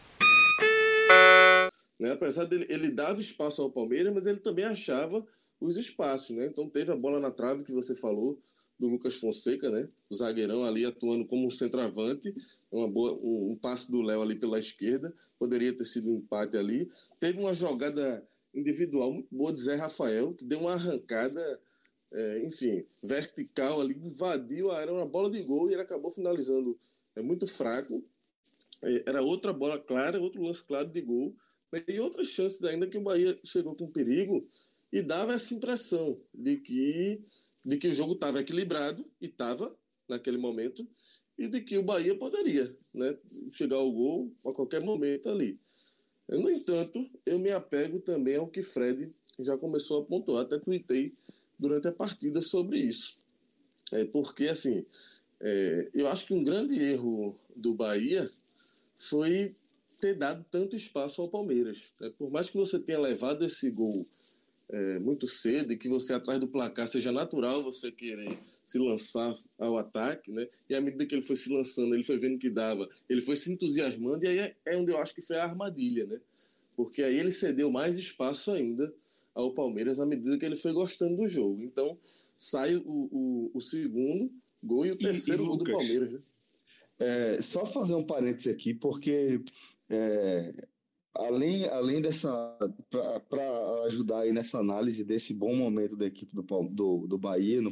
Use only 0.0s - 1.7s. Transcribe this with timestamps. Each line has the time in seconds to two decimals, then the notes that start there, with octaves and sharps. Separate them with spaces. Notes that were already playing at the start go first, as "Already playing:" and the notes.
0.21 D#6
0.60 A4
1.10 F#3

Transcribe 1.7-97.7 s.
Né? Apesar dele, ele dava espaço ao Palmeiras, mas ele também achava os espaços, né? Então teve a bola na trave que você falou do Lucas Fonseca, né? O zagueirão ali atuando como um centroavante, uma boa, um, um passe do Léo ali pela esquerda, poderia ter sido um empate ali. Teve uma jogada individual muito boa de Zé Rafael, que deu uma arrancada, é, enfim, vertical ali, invadiu a área, uma bola de gol e ele acabou finalizando é, muito fraco. É, era outra bola clara, outro lance claro de gol. E outras chances ainda que o Bahia chegou com perigo e dava essa impressão de que, de que o jogo estava equilibrado, e estava naquele momento, e de que o Bahia poderia né, chegar ao gol a qualquer momento ali. No entanto, eu me apego também ao que Fred já começou a pontuar, até tuitei durante a partida sobre isso. É, porque, assim, é, eu acho que um grande erro do Bahia foi ter dado tanto espaço ao Palmeiras. É, por mais que você tenha levado esse gol é, muito cedo e que você atrás do placar seja natural você querer se lançar ao ataque, né? E à medida que ele foi se lançando, ele foi vendo que dava, ele foi se entusiasmando e aí é, é onde eu acho que foi a armadilha, né? Porque aí ele cedeu mais espaço ainda ao Palmeiras à medida que ele foi gostando do jogo. Então sai o, o, o segundo gol e o terceiro e, e gol do Palmeiras, né? É, só fazer um parêntese aqui, porque é, além, além dessa. para ajudar aí nessa análise desse bom momento da equipe do, do, do Bahia no